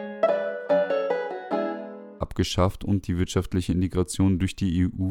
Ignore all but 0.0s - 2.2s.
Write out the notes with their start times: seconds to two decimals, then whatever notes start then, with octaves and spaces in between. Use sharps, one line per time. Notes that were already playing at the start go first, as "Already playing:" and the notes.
Already playing: G#3 C#5
0.23 E5
0.28 B4 D5
0.69 F#3 C#4 B4 D5
0.90 A4 C#5
1.10 G#4 B4
1.30 F#4
1.51 G#3 B3 D4 E4 G#4